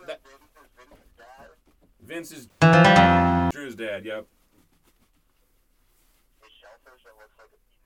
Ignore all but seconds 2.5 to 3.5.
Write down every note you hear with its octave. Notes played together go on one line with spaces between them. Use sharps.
E3
F3
G3
F2